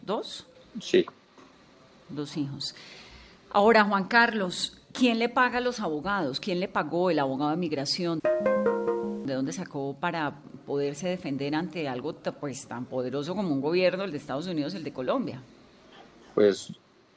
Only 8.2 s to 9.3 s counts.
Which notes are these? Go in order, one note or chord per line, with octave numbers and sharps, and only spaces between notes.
F4 D#5
G#3
C5
G#3
A#4
F4
F4 A#4
G#3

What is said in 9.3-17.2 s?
¿De dónde sacó para poderse defender ante algo pues, tan poderoso como un gobierno, el de Estados Unidos, el de Colombia? Pues